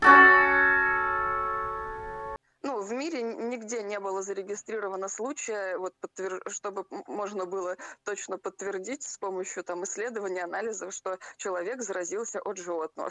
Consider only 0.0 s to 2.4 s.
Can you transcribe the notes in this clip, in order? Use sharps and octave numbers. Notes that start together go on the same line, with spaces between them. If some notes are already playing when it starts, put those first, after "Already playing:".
C#4 F#4 A4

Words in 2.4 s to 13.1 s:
Ну, в мире нигде не было зарегистрировано случая, вот, подтвер... чтобы можно было точно подтвердить с помощью там, исследований, анализов, что человек заразился от животного.